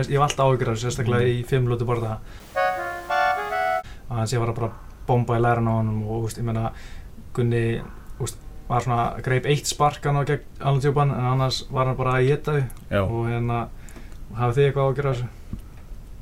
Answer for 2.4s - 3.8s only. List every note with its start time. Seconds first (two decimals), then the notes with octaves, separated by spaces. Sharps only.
2.56 C#5 D#5 F#5
2.77 F4
3.10 D5 F5 F#5 A5 C#6
3.37 G#4
3.51 E5 F#5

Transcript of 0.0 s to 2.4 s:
Ég hef alltaf ágjörðað sérstaklega í fimm lúti borða